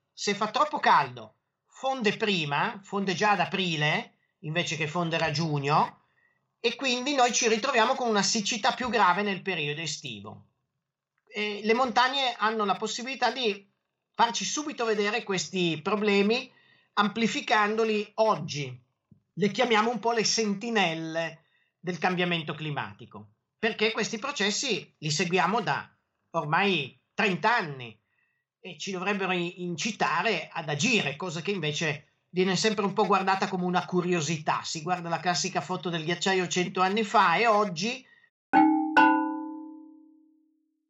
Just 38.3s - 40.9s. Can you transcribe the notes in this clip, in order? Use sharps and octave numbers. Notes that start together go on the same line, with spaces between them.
C#4 D#4 G5
C#4 D#4 C5 A5 B5